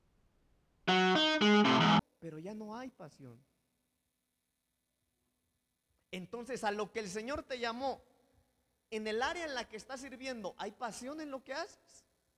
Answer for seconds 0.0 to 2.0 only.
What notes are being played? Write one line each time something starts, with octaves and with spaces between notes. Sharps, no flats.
F#3
D#4
G#3
A2 C3
E2 G#2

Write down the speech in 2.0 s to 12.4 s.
pero ya no hay pasión. Entonces, a lo que el Señor te llamó, en el área en la que estás sirviendo, ¿hay pasión en lo que haces?